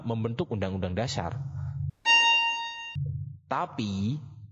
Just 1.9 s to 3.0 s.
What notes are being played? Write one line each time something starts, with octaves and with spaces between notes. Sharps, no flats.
A#5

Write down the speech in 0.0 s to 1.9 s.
Membentuk undang-undang dasar.